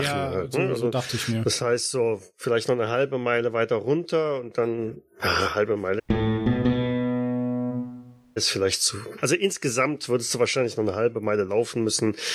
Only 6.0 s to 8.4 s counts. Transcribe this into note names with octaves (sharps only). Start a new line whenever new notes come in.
A2
B2
B2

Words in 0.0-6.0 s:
Ja, halt, so, ne? so dachte ich mir. Das heißt so, vielleicht noch eine halbe Meile weiter runter und dann eine halbe Meile